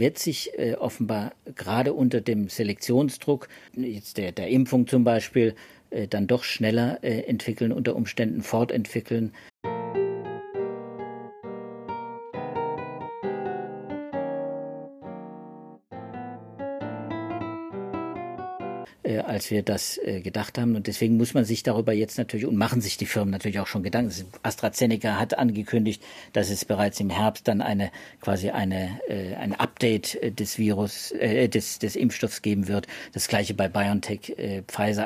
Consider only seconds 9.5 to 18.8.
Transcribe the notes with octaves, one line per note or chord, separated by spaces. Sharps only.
A#2 F3 A3 A#4
G4
G#4
B2 G3 A#3 G4
G#4
B2 G3 A#3
A#4
C3 D#3 G#3 B3 B4
A#4
B4
A#4
C3 D#3 G#3 B3 G4
F#4
D4
D#3 F#3 A#3 C#4
D#3 F#3 A#3
A2 F3 A#3 C4
B3
C#4
A2 F3 A#3 D4
E4
F4
E4
B2 G3 B3
E4
F4
F#4
B2 G3 B3 F4